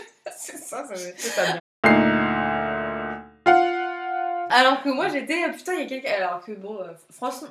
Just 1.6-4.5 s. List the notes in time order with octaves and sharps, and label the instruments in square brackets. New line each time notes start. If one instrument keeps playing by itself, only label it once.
[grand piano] D2 A#2 D#4 C7
F4 F5 F#5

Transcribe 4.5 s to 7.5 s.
Alors que moi j'étais euh, putain il y a quelqu'un alors que bon euh, franchement,